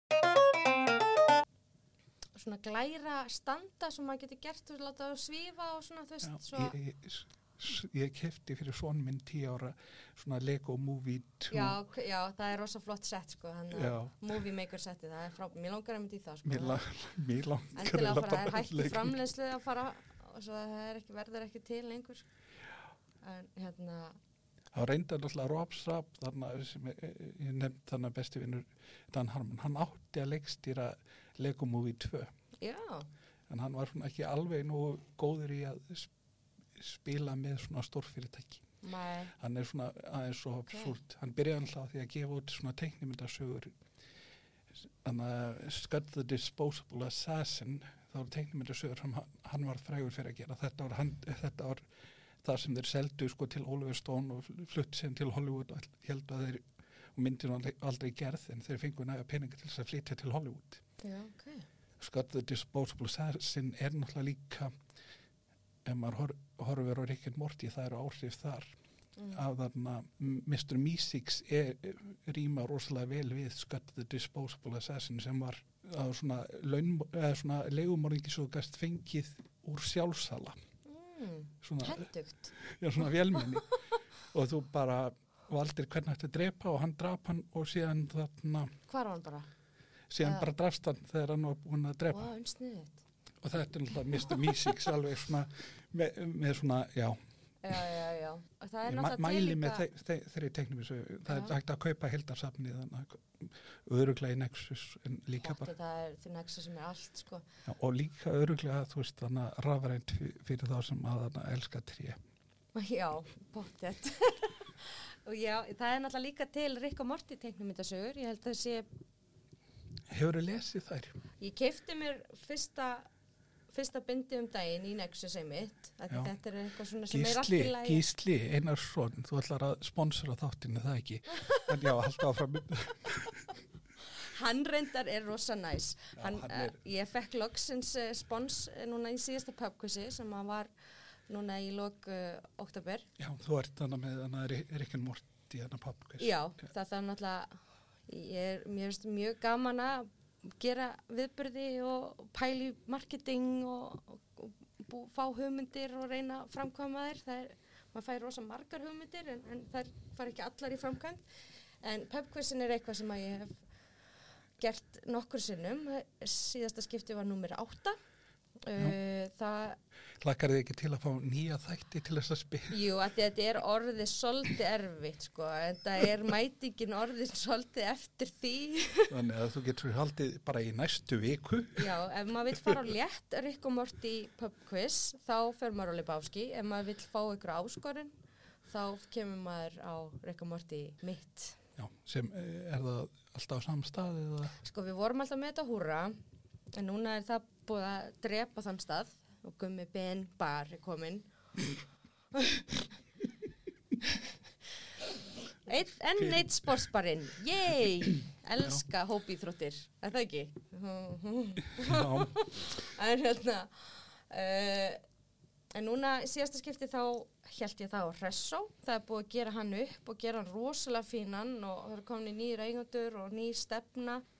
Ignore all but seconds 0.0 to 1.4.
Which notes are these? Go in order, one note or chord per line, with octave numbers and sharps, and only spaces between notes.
D#4
F4
C#5
E4
C4
A#3
A4
D#5
D4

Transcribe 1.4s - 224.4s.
svona glæra standa sem maður getur gert og láta það svífa og svona þú veist svo, ég, ég, ég kefti fyrir svon minn 10 ára svona Lego Movie 2 já, já, það er rosa flott sett sko, movie maker setti, það er frábært, mér langar að myndi í það sko, Mér, la, mér langar að fara, það er hægt framleiðslu að fara og svo það ekki, verður ekki til lengur. En hérna Það reynda náttúrulega Rob sem ég, nefnd þarna besti vinnur Dan Harmon, hann átti að leikstýra Lego Movie 2 já, en hann var svona ekki alveg nú góður í að sp- spila með svona stórfyrirtæki. Maður hann er svona aðeins svo absúrt. Hann byrjaði alltaf því að gefa út svona teiknimyndasögur. Þannig að Scud the Disposable Assassin þá var teiknimyndasögur sem hann, hann var frægur fyrir að gera. Þetta var, hann, þetta var það sem þeir seldu sko til Oliver Stone og flutt sem til Hollywood og held að þeir og myndin var aldrei, gerð en þeir fengu næga peninga til þess að flytja til Hollywood já, ok Scott the Disposable Assassin er náttúrulega líka ef maður hor, horfir á Rick and Morty það eru áhrif þar Mm. að þarna Mr. Er, rýma rosalega vel við Scott the Disposable Assassin sem var að svona, svona legumorðingi svo gæst fengið úr sjálfsala svona, hendugt já, svona velmenni og þú bara valdir hvernig þetta drepa og hann drap hann og síðan þarna hvar var hann bara? síðan bara drafst hann þegar hann var búin að drepa unsniðut. og þetta er náttúrulega Mr. Meeseeks alveg svona með, með svona, já Já, já, já. Það er mæli með þeirri teiknum þessu, það er hægt að kaupa að öruglega í Nexus líka bara það er því nexus sem er allt, sko. og líka öruglega þú veist þannig að rafrænt fyr- fyrir þá sem að þannig að elska tré Já, bóttið. og já, það er náttúrulega líka til Rick og Morty teiknumyndasögur. Ég held að sé, hefur þið lesið þær? ég keifti mér fyrsta, fyrsta bindi um daginn í Nexus einmitt. Þetta er eitthvað svona sem er allt Gísli, í lagi. Gísli, Einarsson þú ætlar að sponsora þáttinu það ekki en já, halda áfram Hann reyndar er rosa næs. Já, hann, hann er... er- ég fekk loksins uh, spons eh, núna í síðasta pubquizi sem að var núna í lok uh, oktober. já, þú ert þannig með þannig að Rikkin Morti þannig að pappkvæs Já, það þarf náttúrulega, ég er, finnst mjög gaman að gera viðbyrði og pæli marketing og, og, og fá hugmyndir og reyna að framkvæma þær. Það er, maður fær rosa margar hugmyndir en, en þær fara ekki allar í framkvæmt. En pubquizin er eitthvað sem að ég hef gert nokkur sinnum. Síðasta skipti var númer átta. Uh, það Lakar þið ekki til að fá nýja þætti til þess að spila Jú, að þetta er orðið svolítið erfitt, sko, en það er mætingin orðið svolítið eftir því. þannig að þú getur haldið bara í næstu viku Já, ef maður vill fara á létt Rick og Morty pub quiz, þá fer maður á Lebowski. Ef maður vill fá ykkur áskorun, þá kemur maður á Rick og Morty mitt. já, sem eh, er það alltaf á samstað eða Sko, við vorum alltaf með þetta húra, en núna er það búið að drepa þann stað og gummi Ben Bar er komin. Eitt, enn eitt sportsbarinn, yey, elska hópíþróttir, er það ekki? já, en hérna, uh, en núna síðasta skipti þá held ég það á Hressó, það er búið að gera hann upp og gera hann rosalega fínan og það er komin í nýjir eigendur og ný stefna.